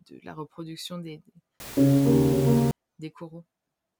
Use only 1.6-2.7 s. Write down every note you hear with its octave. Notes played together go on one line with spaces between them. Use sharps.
C#3 C#4
D#2 A#3
C#3 C#4
A#3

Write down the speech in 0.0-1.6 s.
la reproduction des,